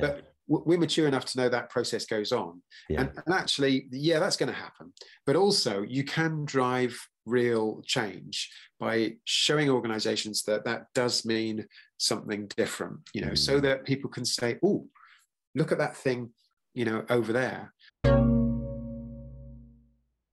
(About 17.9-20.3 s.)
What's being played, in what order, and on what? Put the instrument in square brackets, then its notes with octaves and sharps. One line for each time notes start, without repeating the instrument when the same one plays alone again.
[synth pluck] A#1 C3 A#3 C#5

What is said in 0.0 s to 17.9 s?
But we're mature enough to know that process goes on. Yeah. And, and actually, yeah, that's going to happen. But also, you can drive real change by showing organizations that that does mean something different, you know, so Mm. that people can say, oh, look at that thing, you know, over there.